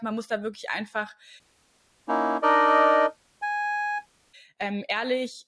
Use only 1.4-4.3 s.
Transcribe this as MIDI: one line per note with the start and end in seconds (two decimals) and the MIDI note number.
2.08 2.37 58
2.08 2.37 61
2.08 2.37 63
2.08 2.37 64
2.43 3.06 62
2.43 3.06 63
2.43 3.06 70
2.43 3.06 74
2.43 3.06 75
3.42 3.98 80